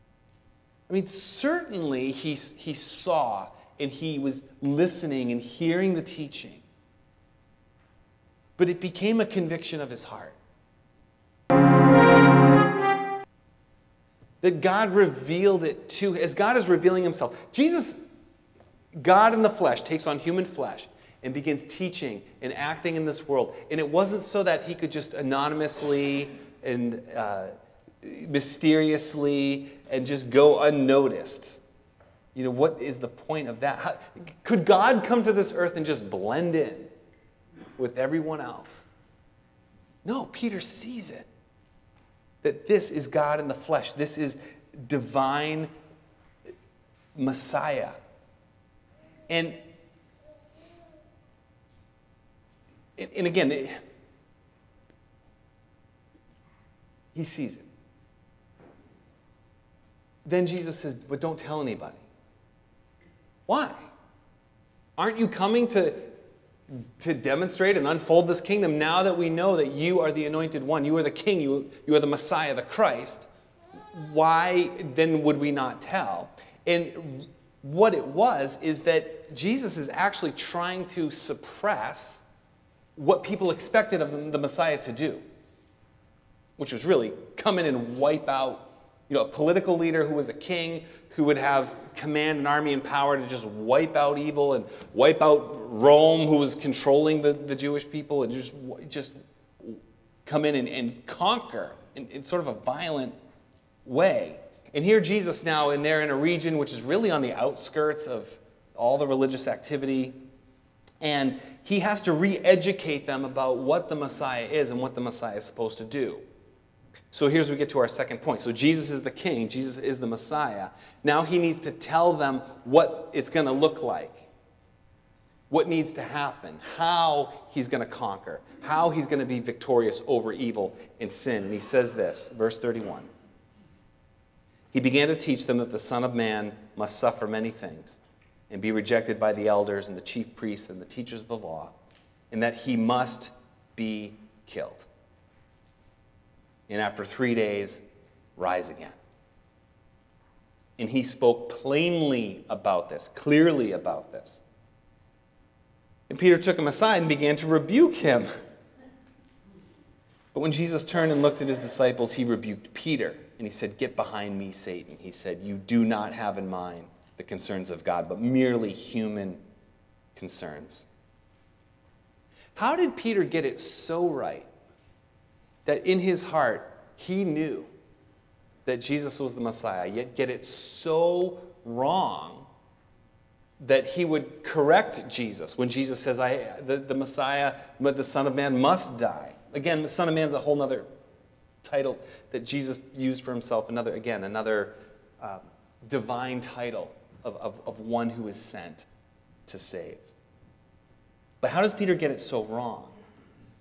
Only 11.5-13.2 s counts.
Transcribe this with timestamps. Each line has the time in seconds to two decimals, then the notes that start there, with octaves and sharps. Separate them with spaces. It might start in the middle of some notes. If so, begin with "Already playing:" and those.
Already playing: C#3 F3 C4
11.86 A#4
12.43 G#4
12.72 G4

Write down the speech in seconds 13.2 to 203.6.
That God revealed it to, as God is revealing himself. Jesus, God in the flesh, takes on human flesh and begins teaching and acting in this world. And it wasn't so that he could just anonymously and uh, mysteriously and just go unnoticed. You know, what is the point of that? How, could God come to this earth and just blend in with everyone else? No, Peter sees it. That this is God in the flesh, this is divine Messiah. And and again, it, he sees it. Then Jesus says, But don't tell anybody. Why? Aren't you coming to, to demonstrate and unfold this kingdom now that we know that you are the anointed one? You are the king, you, you are the Messiah, the Christ. Why then would we not tell? And what it was is that Jesus is actually trying to suppress what people expected of the Messiah to do, which was really come in and wipe out, you know, a political leader who was a king who would have command and army and power to just wipe out evil and wipe out Rome, who was controlling the, the Jewish people, and just, just come in and, and conquer in, in sort of a violent way. And here Jesus now, and they're in a region which is really on the outskirts of all the religious activity and he has to re educate them about what the Messiah is and what the Messiah is supposed to do. So here's we get to our second point. So Jesus is the king, Jesus is the Messiah. Now he needs to tell them what it's going to look like, what needs to happen, how he's going to conquer, how he's going to be victorious over evil and sin. And he says this, verse 31. He began to teach them that the Son of Man must suffer many things and be rejected by the elders and the chief priests and the teachers of the law, and that he must be killed. And after three days, rise again. And he spoke plainly about this, clearly about this. And Peter took him aside and began to rebuke him. But when Jesus turned and looked at his disciples, he rebuked Peter and he said, Get behind me, Satan. He said, You do not have in mind the concerns of God, but merely human concerns. How did Peter get it so right that in his heart he knew that Jesus was the Messiah, yet get it so wrong that he would correct Jesus when Jesus says, I, the, the Messiah, the Son of Man must die? Again, the Son of Man is a whole other title that Jesus used for himself, another, again, another uh, divine title of, of, of one who is sent to save. But how does Peter get it so wrong?